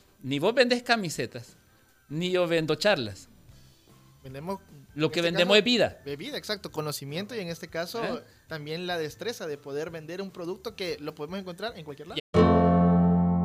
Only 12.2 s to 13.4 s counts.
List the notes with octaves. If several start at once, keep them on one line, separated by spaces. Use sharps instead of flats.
F2 A3 C4